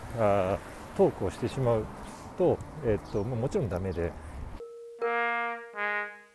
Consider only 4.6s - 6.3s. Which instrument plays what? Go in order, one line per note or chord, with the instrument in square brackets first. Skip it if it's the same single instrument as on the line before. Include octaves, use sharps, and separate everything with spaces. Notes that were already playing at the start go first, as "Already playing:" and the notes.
Already playing: [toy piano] A#4
[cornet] A#3 [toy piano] A#4
[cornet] G#3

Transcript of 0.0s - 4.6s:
あトークをしてしまうと,、えーとまあもちろんダメで、